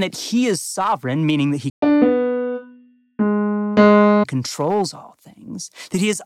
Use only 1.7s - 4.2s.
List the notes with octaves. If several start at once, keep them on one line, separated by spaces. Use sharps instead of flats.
D4
B3
G#3
G#3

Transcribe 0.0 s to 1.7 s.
that he is sovereign, meaning that he